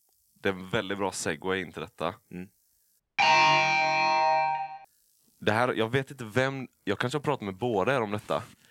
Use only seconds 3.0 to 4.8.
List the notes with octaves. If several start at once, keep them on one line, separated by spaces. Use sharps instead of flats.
G5 A#5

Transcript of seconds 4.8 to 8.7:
det här, jag vet inte vem, jag kanske har pratat med båda er om detta.